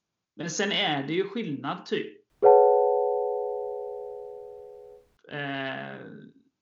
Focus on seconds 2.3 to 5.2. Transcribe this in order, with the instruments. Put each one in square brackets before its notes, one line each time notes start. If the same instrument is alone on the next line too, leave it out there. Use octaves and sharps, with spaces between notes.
[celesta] G#4 B4 C#5 F#5 A5